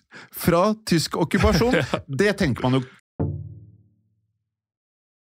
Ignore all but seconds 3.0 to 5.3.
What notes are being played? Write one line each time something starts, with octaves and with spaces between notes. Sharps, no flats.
F#2 A2 D3 F3